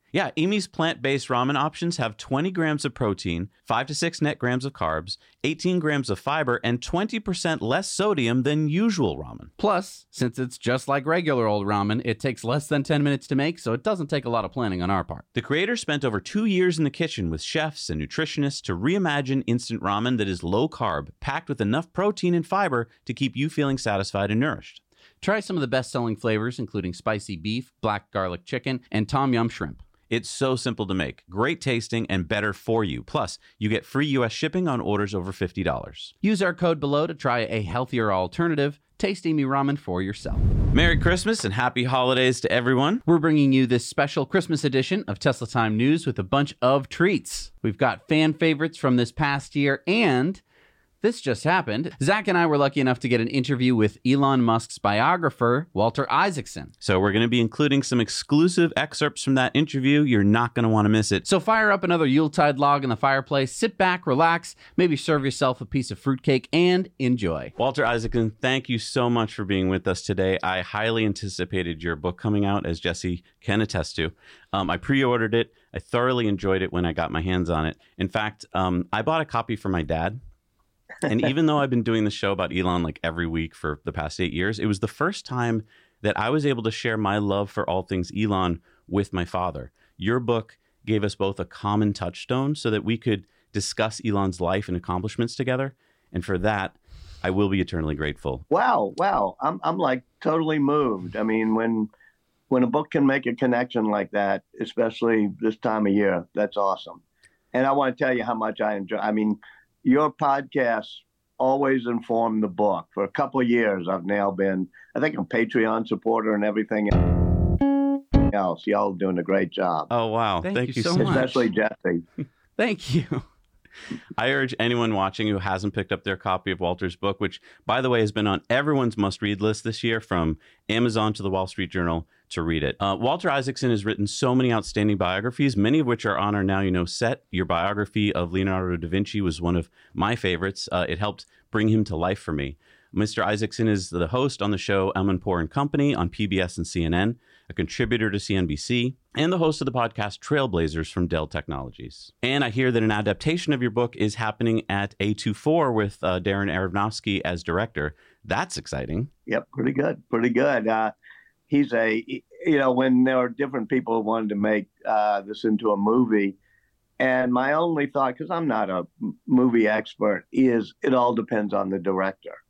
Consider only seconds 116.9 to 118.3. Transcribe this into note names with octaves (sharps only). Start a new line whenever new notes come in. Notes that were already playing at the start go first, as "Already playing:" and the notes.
D#1 F2
C#4
F1 A#1 D#2 C#4